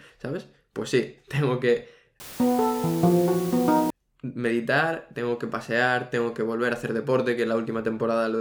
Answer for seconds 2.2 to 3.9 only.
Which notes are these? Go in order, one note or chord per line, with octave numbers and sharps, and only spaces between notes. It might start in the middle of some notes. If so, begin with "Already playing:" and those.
B3
A4
E3
F3
F#4
B3
D#4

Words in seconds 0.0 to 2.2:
¿Sabes? Pues sí, tengo que